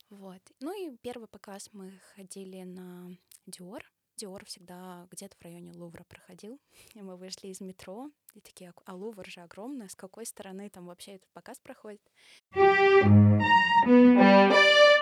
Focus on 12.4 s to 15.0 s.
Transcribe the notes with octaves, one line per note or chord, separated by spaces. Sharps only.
G4
G#2
A#5
B3
G3
D5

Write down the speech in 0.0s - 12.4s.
Вот. Ну и первый показ мы ходили на Dior. Dior всегда где-то в районе Лувра проходил. И мы вышли из метро, и такие, а Лувр же огромный, с какой стороны там вообще этот показ проходит?